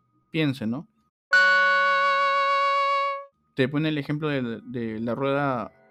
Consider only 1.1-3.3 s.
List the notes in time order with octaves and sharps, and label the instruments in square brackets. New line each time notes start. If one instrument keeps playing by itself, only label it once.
[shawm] C#5 [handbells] F#6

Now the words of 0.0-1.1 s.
piense, ¿no?